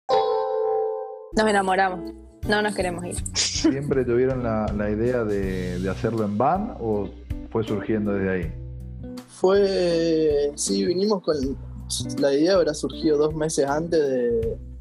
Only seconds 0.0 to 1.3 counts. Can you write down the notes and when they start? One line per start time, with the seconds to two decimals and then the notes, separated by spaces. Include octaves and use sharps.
0.09 A4 B4 C5 G5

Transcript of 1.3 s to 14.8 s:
nos enamoramos. No nos queremos ir. ¿Siempre tuvieron la, la idea de, de hacerlo en van o fue surgiendo desde ahí? Fue, sí, vinimos con, la idea habrá surgido dos meses antes de,